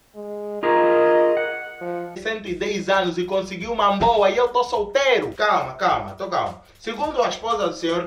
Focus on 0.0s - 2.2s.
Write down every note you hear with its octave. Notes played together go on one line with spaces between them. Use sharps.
G#3
F4 G#4 A#4 D#5
F#5
F3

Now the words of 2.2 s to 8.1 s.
110 anos, e conseguiu uma boa e eu tô solteiro. Calma, calma, tô calma. Segundo a esposa do senhor